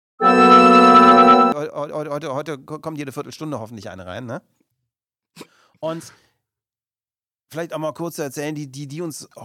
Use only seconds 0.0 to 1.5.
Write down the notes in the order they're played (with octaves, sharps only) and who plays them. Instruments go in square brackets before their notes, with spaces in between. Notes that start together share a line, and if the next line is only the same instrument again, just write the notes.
[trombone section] F#3 A#3 B3 [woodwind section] A4 G5 E6